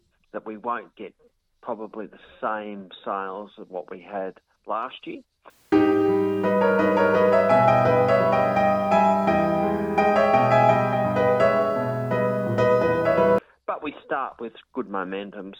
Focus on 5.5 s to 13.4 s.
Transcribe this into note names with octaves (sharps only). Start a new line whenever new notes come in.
G#2 D#4 G4
G3
G3 B4 D#5
A#4 C#5
G#2 B4 D#5
A#4 C#5
G3 B4 D#5
C#5 E5
B2 E5 G#5
D#5 G5
G2 B4 D#5
C#5 E5
G3
D#5 G5
G2 D#5 G5
G3 E5 G#5
E2 D#5 G5
G#3
G#3 D#5 G5
C#5 E5
B2 D#5 G5
E5 G#5
G3 D#5 G5
D#5 G5
G2
B4 D#5
G#3 C#5 E5
B2
G3 B4 D#5
A#2
B4 D#5
E2 B4 D#5
C#5 E5
G3 B4